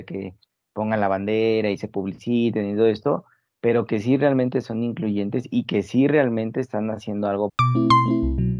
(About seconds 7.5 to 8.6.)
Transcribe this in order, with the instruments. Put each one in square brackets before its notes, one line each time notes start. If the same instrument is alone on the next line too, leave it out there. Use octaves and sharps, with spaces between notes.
[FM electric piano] B2 [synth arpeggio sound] D6
[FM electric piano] A3 C4 E4
[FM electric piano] B2 [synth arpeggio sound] C6
[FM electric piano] A3 C4 E4
C2
B2 F#3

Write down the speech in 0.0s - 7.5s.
que pongan la bandera y se publiciten y todo esto, pero que sí realmente son incluyentes y que sí realmente están haciendo algo